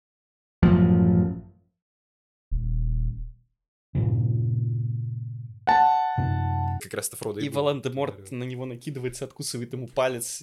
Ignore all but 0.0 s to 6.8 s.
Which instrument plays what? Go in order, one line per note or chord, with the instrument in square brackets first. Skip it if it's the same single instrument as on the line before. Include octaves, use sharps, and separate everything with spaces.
[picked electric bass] A1 F#2 F3
[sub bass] D#1
[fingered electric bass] G2 A#2 C#3
[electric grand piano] F#5 A5
[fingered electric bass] F#2 C3